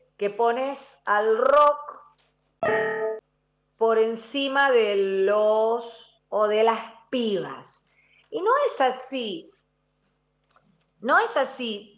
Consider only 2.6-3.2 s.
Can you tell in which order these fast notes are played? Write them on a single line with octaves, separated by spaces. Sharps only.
E5 D#5 A4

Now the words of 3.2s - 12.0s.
por encima de los o de las pibas. Y no es así. No es así.